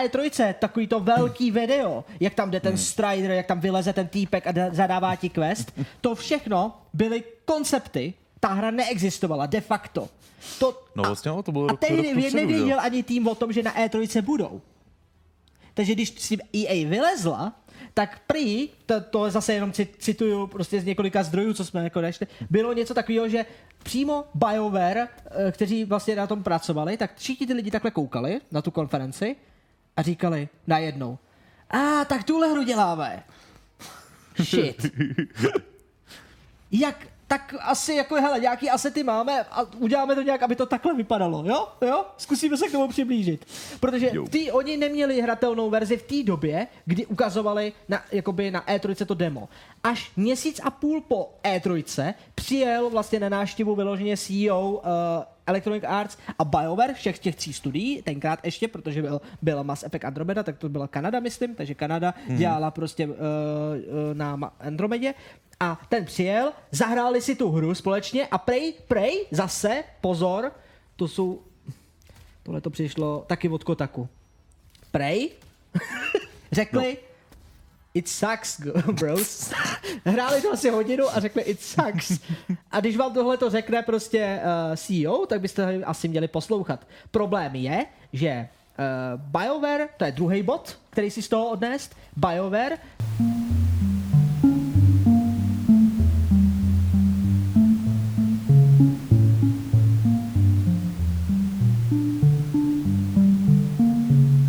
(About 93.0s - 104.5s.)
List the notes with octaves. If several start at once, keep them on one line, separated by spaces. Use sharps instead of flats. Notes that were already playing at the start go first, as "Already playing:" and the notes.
Already playing: A2
A#3
F2
G3
D3
C#4
G2
A#3
G2
A3
E2
G3
F2
G3
G2
A3
A2
A3
C#3
C#4
A2
C#4
A2
A#3
G2
F3
E2
G3
A#2
D4
D3
D4
G2
G3
D3
A#3
C#3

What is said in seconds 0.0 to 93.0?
E3 takový to velký video, jak tam jde ten Hmm. Strider, jak tam vyleze ten týpek a zadává ti quest, to všechno byly koncepty, ta hra neexistovala de facto. To, No vlastně to bylo a tehdy nevěděl ani tým o tom, že na E3 budou. Takže když si EA vylezla, tak prý, to, to zase jenom ci- cituju prostě z několika zdrojů, co jsme jako našli, bylo něco takového, že přímo BioWare, eh, kteří vlastně na tom pracovali, tak všichni ty lidi takhle koukali na tu konferenci a říkali najednou, a tak tuhle hru děláme. Shit. Jak, tak asi jako, hele, nějaký asety máme a uděláme to nějak, aby to takhle vypadalo, jo? Jo? Zkusíme se k tomu přiblížit. Protože Jo. ty, oni neměli hratelnou verzi v té době, kdy ukazovali na, jakoby na E3 to demo. Až měsíc a půl po E3 přijel vlastně na návštěvu vyloženě CEO uh, Electronic Arts a BioWare všech těch tří studií, tenkrát ještě, protože byl, byl Mass Effect Andromeda, tak to byla Kanada, myslím, takže Kanada hmm. dělala prostě uh, uh, na Andromedě a ten přijel, zahráli si tu hru společně a prej, prej, zase, pozor, to jsou, tohle to přišlo taky od Kotaku. Prej, řekli, no. it sucks, bros. Hráli to asi hodinu a řekli, it sucks. A když vám tohle to řekne prostě uh, CEO, tak byste asi měli poslouchat. Problém je, že Uh, BioWare, to je druhý bod, který si z toho odnést, BioWare